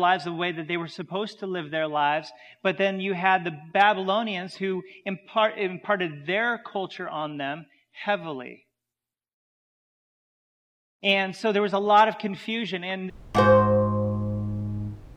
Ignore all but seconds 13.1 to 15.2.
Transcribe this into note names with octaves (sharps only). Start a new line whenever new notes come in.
G#2 F#4 C5